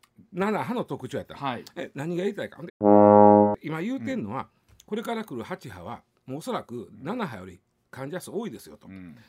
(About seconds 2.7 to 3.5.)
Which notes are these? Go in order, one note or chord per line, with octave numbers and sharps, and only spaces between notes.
G#2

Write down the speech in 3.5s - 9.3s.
今言うてんのは、これから来る8波はもうおそらく7波より患者数多いですよと。うん。